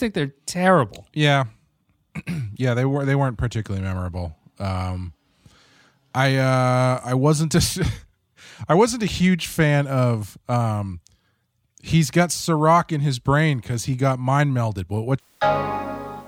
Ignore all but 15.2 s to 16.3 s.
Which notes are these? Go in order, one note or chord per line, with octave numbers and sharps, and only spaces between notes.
G1 G#3 C#4 D#6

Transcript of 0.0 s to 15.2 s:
think they're terrible. yeah yeah they were they weren't particularly memorable um i uh i wasn't a i wasn't a huge fan of um he's got Surak in his brain because he got mind melded. Well, what